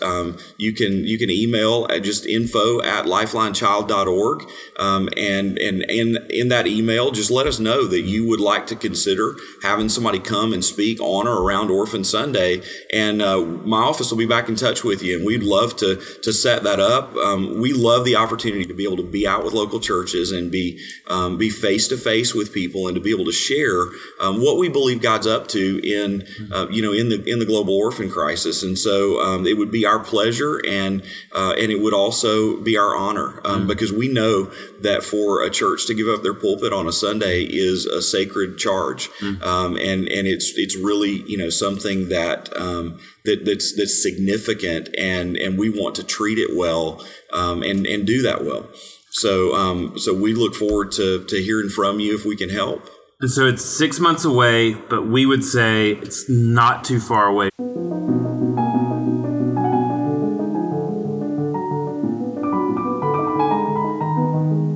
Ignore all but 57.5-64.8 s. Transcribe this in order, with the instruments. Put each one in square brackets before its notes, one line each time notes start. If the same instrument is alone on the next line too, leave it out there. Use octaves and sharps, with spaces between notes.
[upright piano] B3
F3
D#4
B2
D#4
B2
A#3 G#5
B2
D#4
B2
D4
B2
F#3 G#5
F#5
B2 G#5
D4
D3
G#3
D#4
F3 G#5
D3
G#3
D3
D4
D3
F#3 A#5
D3
D4
A#2
B3
D4
D6
F#3 B5
A#2
D6
B3
D3 B5
D#4 D6
B5
D3 G#5
G#3 A#5
D3
B5
D#4
D#3 A#5
B3
D#3
G#3